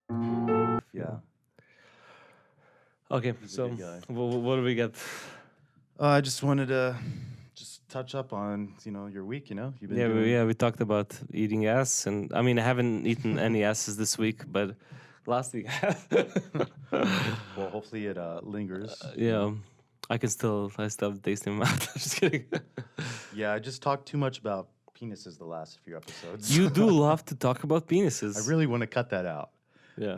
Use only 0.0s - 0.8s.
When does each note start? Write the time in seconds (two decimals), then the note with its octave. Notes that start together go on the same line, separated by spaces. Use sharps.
0.09 A#2
0.29 F#3
0.48 A#2 A4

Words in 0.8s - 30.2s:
yeah. Okay, a so good guy. wh- what do we got? Uh, I just wanted to just touch up on you know your week. You know, you've been Yeah, doing, we, yeah, we talked about eating ass, and I mean, I haven't eaten any asses this week, but last week Well, hopefully it uh, lingers. yeah, I can still, I still have the taste in my mouth. I'm just kidding. yeah, I just talked too much about penises the last few episodes. you do love to talk about penises. I really want to cut that out. yeah.